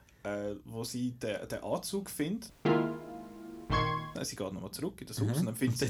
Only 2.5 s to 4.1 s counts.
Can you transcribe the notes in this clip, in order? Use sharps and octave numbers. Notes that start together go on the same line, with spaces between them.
D#3 G#3 A#3 E4 F4
G#1 A#2 D#3 C6 C#6 G#6